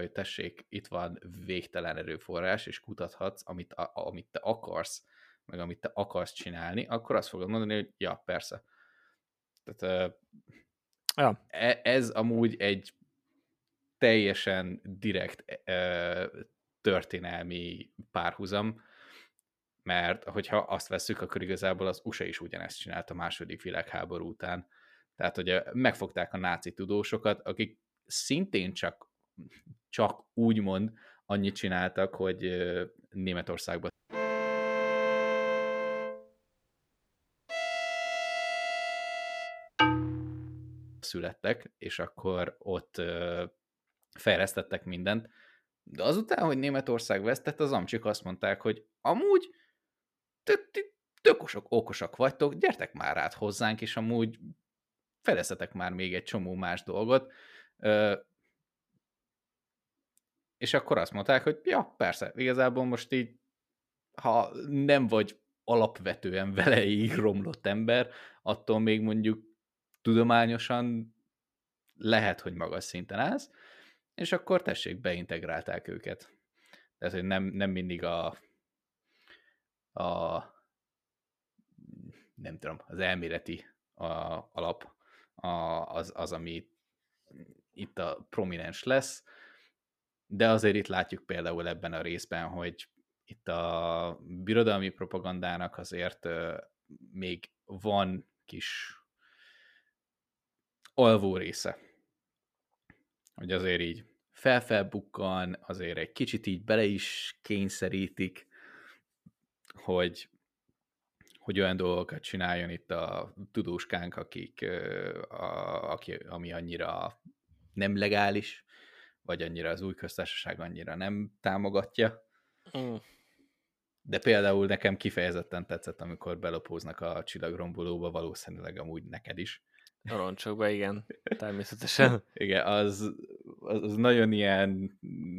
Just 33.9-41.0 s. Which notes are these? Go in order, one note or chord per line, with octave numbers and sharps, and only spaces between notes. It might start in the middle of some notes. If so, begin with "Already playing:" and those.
A3 C5
E5 F5
F2 B2 D#4 A5 G6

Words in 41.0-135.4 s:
születtek, és akkor ott fejlesztettek mindent. De azután, hogy Németország vesztett, az amcsik azt mondták, hogy amúgy tök okosak vagytok, gyertek már át hozzánk, és amúgy fedezhetek már még egy csomó más dolgot. És akkor azt mondták, hogy ja, persze, igazából most így, ha nem vagy alapvetően veleig romlott ember, attól még mondjuk tudományosan lehet, hogy magas szinten állsz, és akkor tessék, beintegrálták őket. Tehát, hogy nem, nem mindig a, a nem tudom, az elméleti a, alap a, az, az, ami itt a prominens lesz, de azért itt látjuk például ebben a részben, hogy itt a birodalmi propagandának azért még van kis alvó része. Hogy azért így felfelbukkan, azért egy kicsit így bele is kényszerítik, hogy hogy olyan dolgokat csináljon itt a tudóskánk, akik, a, aki, ami annyira nem legális, vagy annyira az új köztársaság annyira nem támogatja. Mm. De például nekem kifejezetten tetszett, amikor belopóznak a csillagrombolóba, valószínűleg amúgy neked is. A roncsokba, igen, természetesen. igen, az, az, az nagyon ilyen